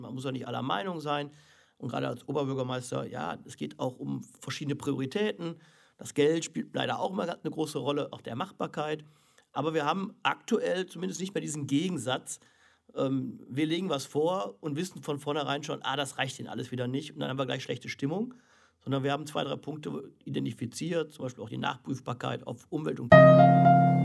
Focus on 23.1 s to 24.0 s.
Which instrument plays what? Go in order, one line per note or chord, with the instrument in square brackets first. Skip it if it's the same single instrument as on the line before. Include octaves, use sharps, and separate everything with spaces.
[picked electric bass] C#3 F3 C4 [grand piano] D#5
[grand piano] F5
F5